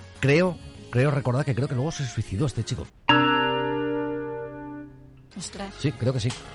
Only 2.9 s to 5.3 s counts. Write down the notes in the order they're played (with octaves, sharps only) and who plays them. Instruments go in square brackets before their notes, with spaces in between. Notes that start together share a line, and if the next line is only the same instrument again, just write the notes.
[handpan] C3 [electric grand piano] D4 G#6 [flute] A#4 [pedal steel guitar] A#5 E6 F#6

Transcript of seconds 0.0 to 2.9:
creo, creo recordar que creo que luego se suicidó este chico.